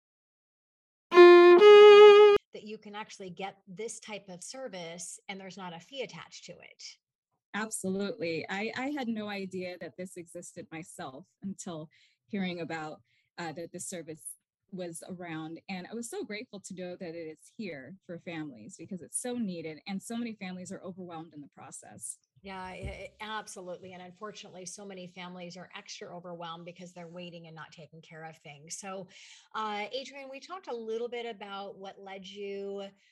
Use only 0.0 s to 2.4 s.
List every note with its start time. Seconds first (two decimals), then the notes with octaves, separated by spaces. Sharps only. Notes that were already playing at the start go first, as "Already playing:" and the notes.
1.13 F4
1.60 G#4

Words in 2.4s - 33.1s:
that you can actually get this type of service and there's not a fee attached to it. Absolutely. I, I had no idea that this existed myself until hearing about uh, that the service was around. And I was so grateful to know that it is here for families because it's so needed. And so many families are overwhelmed in the process. Yeah, absolutely. And unfortunately, so many families are extra overwhelmed because they're waiting and not taking care of things. So, uh, Adrienne, we talked a little bit about what led you